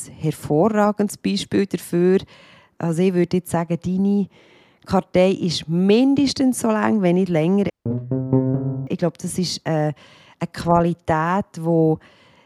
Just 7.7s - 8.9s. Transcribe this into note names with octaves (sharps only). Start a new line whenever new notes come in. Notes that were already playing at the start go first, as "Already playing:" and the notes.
A#2
B2
C3
C3
C#3